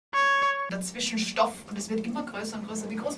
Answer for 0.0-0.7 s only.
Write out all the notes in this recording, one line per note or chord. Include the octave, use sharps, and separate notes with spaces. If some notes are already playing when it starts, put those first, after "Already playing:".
C#5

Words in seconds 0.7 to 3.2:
dazwischen Stoff und es wird immer größer und größer. Wie groß